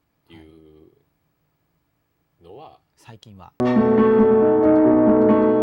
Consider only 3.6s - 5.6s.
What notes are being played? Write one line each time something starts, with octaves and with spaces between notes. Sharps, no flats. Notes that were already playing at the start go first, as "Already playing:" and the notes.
Already playing: B2
A3
A3
A3
D#4
D#4
B2
A3
A3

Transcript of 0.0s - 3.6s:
ていうのは最近は。